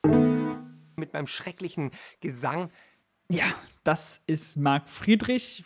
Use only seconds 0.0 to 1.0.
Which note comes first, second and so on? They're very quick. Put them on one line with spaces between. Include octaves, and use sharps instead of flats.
D#3 A3 B3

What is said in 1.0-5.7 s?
mit meinem schrecklichen Gesang. Ja, das ist Marc Friedrich.